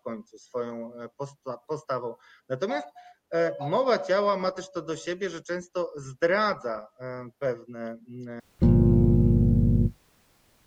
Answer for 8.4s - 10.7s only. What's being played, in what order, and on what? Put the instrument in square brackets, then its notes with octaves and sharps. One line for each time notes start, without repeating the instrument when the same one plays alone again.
[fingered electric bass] G1 C#2 A#2 F3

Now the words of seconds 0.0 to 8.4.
końcu swoją e, postawą. Natomiast e, mowa ciała ma też to do siebie, że często zdradza pewne